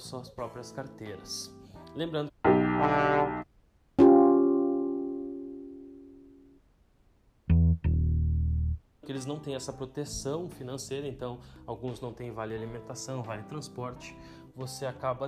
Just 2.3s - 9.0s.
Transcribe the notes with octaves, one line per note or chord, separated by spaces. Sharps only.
B1 G4
D3
C#4 F4 G4
E2
D#1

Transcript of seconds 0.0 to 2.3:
suas próprias carteiras. Lembrando